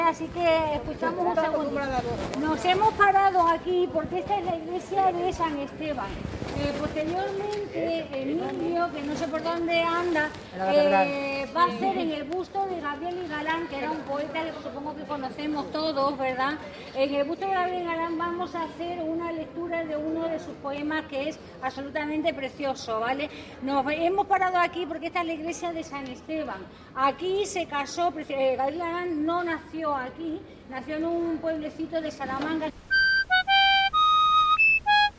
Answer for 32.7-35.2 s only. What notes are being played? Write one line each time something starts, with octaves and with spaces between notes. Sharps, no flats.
G6
F#5
G5
D#6
E7
G#5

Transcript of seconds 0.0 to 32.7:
así que escuchamos un segundo. Nos hemos parado aquí porque esta es la iglesia de San Esteban. Eh, posteriormente, Emilio, que no sé por dónde anda, eh, va a hacer en el busto de Gabriel y Galán, que era un poeta que supongo que conocemos todos, ¿verdad? En el busto de Gabriel y Galán vamos a hacer una lectura de uno de sus poemas que es absolutamente precioso, ¿vale? Nos hemos parado aquí porque esta es la iglesia de San Esteban. Aquí se casó, eh, Gabriel Galán no nació aquí, nació en un pueblecito de Salamanca